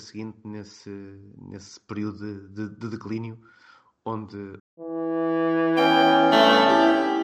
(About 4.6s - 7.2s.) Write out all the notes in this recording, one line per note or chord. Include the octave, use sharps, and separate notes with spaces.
E3
B3 C#4 G5
G2 A3
E4 G4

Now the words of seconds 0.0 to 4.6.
seguinte nesse, nesse período de, de, de declínio onde,